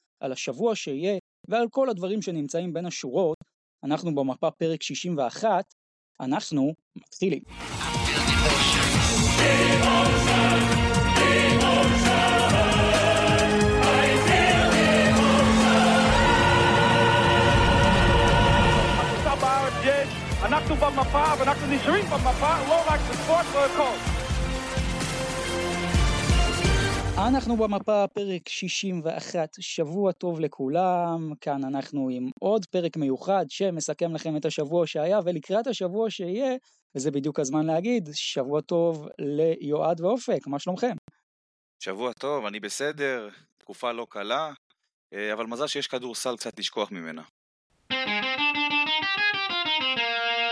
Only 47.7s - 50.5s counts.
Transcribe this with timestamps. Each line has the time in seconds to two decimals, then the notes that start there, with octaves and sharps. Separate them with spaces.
47.91 C4
48.07 G#3
48.22 C4
48.38 D4
48.55 D4
48.70 D4
48.86 D#4
49.02 G4
49.18 G#4
49.34 G4
49.50 F4
49.66 D#4
49.81 C4
49.97 A#3